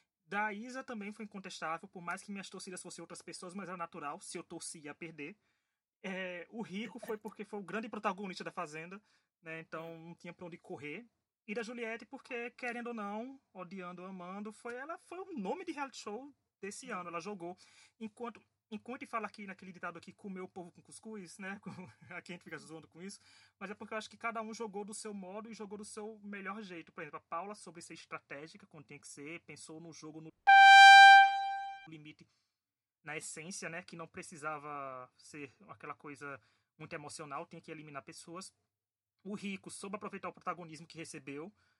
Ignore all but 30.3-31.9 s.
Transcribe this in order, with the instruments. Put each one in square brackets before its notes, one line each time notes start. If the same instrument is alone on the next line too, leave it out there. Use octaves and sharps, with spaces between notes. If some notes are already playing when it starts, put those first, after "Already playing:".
[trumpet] G5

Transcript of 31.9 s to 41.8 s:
limite, na essência, né? Que não precisava ser aquela coisa muito emocional, tinha que eliminar pessoas. O Rico soube aproveitar o protagonismo que recebeu.